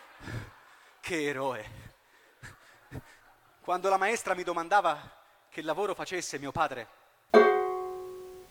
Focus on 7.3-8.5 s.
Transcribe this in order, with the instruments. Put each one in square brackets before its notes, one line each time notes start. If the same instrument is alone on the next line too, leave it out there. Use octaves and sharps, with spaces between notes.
[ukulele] F#4 G#4 C5 F#5